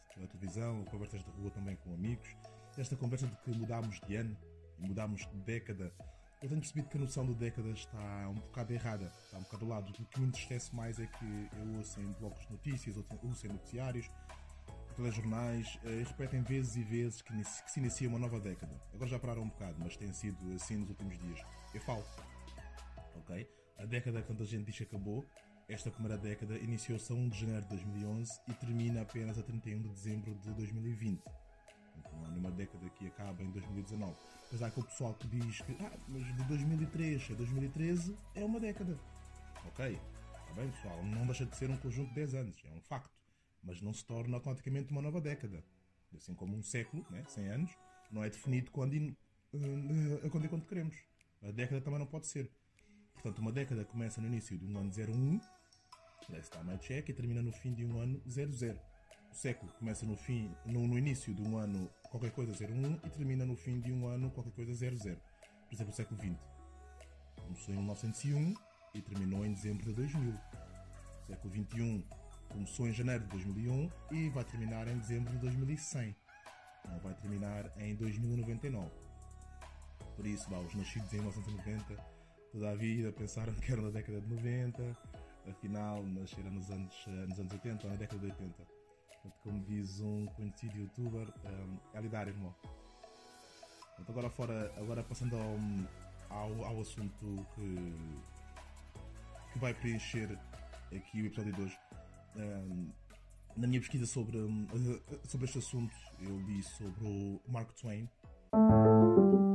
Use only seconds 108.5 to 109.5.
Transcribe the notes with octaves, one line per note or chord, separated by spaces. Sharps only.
A3
A2
A4
F4
G3
G3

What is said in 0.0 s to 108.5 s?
pela televisão, conversas de rua também com amigos, esta conversa de que mudámos de ano e mudámos de década. Eu tenho percebido que a noção de década está um bocado errada, está um bocado ao lado. O que me entristece mais é que eu ouço em blocos de notícias, ouço em noticiários, telejornais uh, repetem vezes e vezes que, que, se inicia uma nova década. Agora já pararam um bocado, mas tem sido assim nos últimos dias. Eu falo. Ok? A década que tanta gente diz que acabou, esta primeira década iniciou-se a 1 de janeiro de 2011 e termina apenas a 31 de dezembro de 2020. Então, não há nenhuma década que acaba em 2019. Mas há aquele pessoal que diz que ah, mas de 2003 a 2013 é uma década. Ok, está bem pessoal, não deixa de ser um conjunto de 10 anos, é um facto mas não se torna automaticamente uma nova década. Assim como um século, né, 100 anos, não é definido quando e, uh, quando, e quando queremos. A década também não pode ser. Portanto, uma década começa no início de um ano 01, last time I check, e termina no fim de um ano 00. O século começa no, fim, no, no início de um ano qualquer coisa 01 e termina no fim de um ano qualquer coisa 00. Por exemplo, o século XX. Começou em 1901 e terminou em dezembro de 2000. O século XXI Começou em janeiro de 2001 e vai terminar em dezembro de 2100. Não vai terminar em 2099. Por isso, bah, os nascidos em 1990 toda a vida pensaram que era na década de 90, afinal nasceram nos anos, nos anos 80 ou na década de 80. Como diz um conhecido youtuber, um, é lidar, irmão. Então, agora, fora, agora passando ao, ao, ao assunto que, que vai preencher aqui o episódio de hoje na minha pesquisa sobre, sobre este assunto, eu li sobre o Mark Twain.